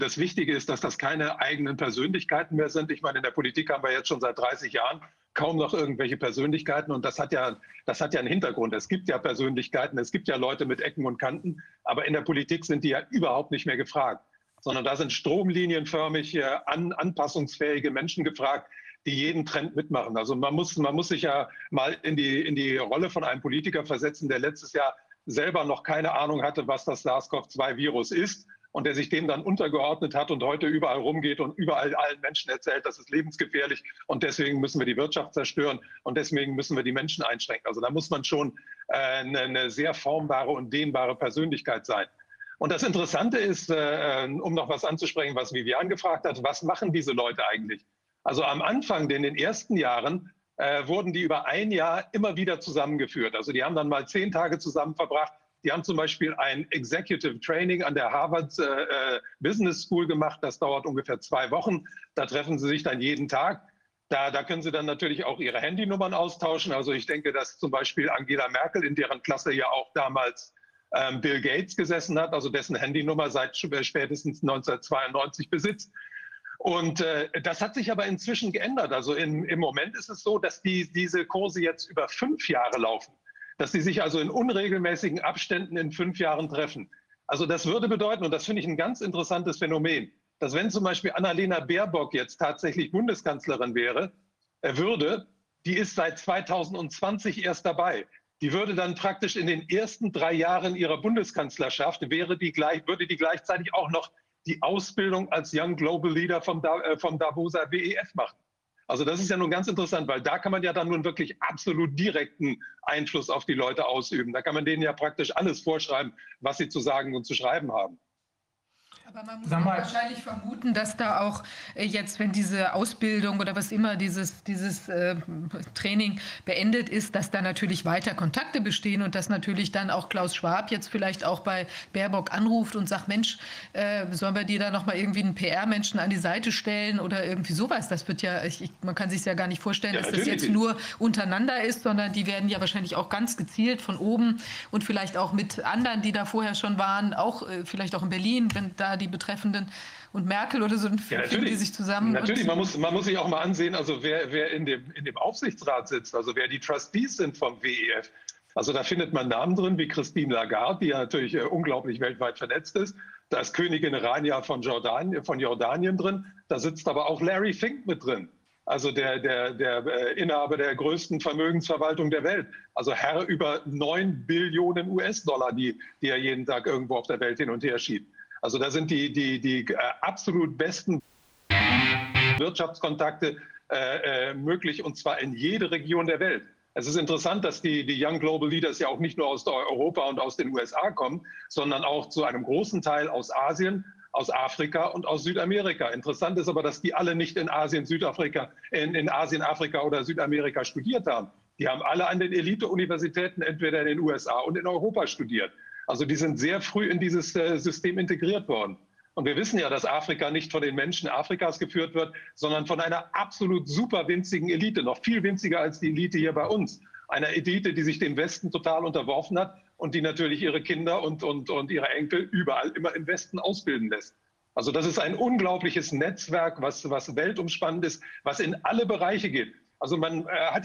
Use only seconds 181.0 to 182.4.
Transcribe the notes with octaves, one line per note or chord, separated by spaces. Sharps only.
G2
G#2
B2
C3
C3